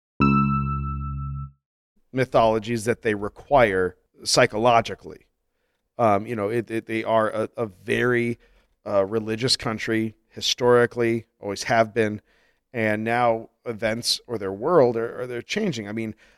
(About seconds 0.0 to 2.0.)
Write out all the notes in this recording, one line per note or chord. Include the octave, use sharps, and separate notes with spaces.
C#2 E6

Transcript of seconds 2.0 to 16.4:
mythologies that they require psychologically. Um, you know, it, it, they are a, a very uh, religious country historically, always have been, and now events or their world are, are they're changing. I mean,